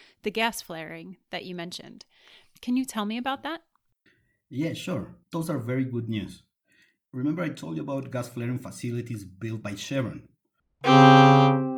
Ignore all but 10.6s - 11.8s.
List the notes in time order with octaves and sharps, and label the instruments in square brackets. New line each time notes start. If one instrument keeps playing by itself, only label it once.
[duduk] C#3 [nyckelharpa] C4 G4